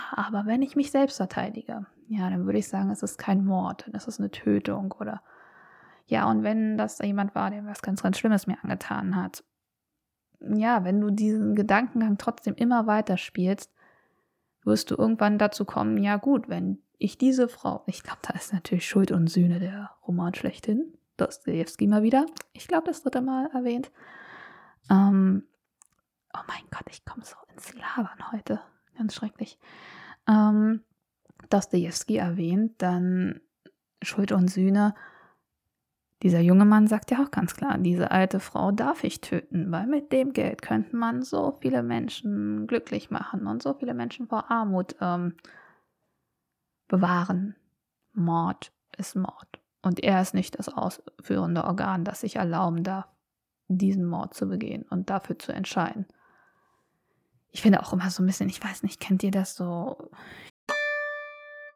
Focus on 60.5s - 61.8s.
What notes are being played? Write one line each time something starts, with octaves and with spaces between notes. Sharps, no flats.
D5 D6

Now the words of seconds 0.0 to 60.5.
aber wenn ich mich selbst verteidige, ja, dann würde ich sagen, es ist kein Mord, es ist eine Tötung oder ja, und wenn das jemand war, der was ganz, ganz Schlimmes mir angetan hat, ja, wenn du diesen Gedankengang trotzdem immer weiter spielst, wirst du irgendwann dazu kommen, ja gut, wenn ich diese Frau, ich glaube, da ist natürlich Schuld und Sühne der Roman schlechthin, Dostoevsky mal wieder, ich glaube, das dritte Mal erwähnt. Ähm, oh mein Gott, ich komme so ins Labern heute, ganz schrecklich. Ähm, Dostoevsky erwähnt, dann Schuld und Sühne dieser junge Mann sagt ja auch ganz klar, diese alte Frau darf ich töten, weil mit dem Geld könnte man so viele Menschen glücklich machen und so viele Menschen vor Armut ähm, bewahren. Mord ist Mord. Und er ist nicht das ausführende Organ, das sich erlauben darf, diesen Mord zu begehen und dafür zu entscheiden. Ich finde auch immer so ein bisschen, ich weiß nicht, kennt ihr das so?